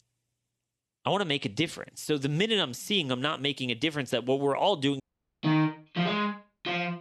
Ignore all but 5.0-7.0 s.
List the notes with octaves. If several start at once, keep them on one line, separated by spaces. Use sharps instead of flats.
D#3
F3
G#3
F3